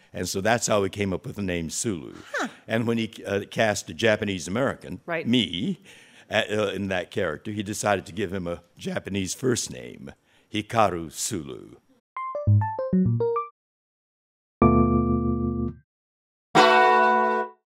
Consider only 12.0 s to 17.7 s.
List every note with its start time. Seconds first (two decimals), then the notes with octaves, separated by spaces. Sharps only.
12.17 C6
12.35 D5
12.47 G#2
12.61 A5
12.79 C5
12.93 F#3
13.06 A#2
13.20 A#4
13.36 D6
14.62 D#2 B2 A3 B3 F4 D6
16.55 A3 F#4 B4